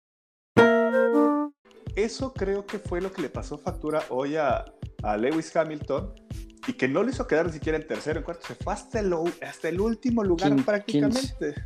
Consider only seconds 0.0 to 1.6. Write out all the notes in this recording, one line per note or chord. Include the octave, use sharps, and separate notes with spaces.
A#3 A#4 E5
C5
D4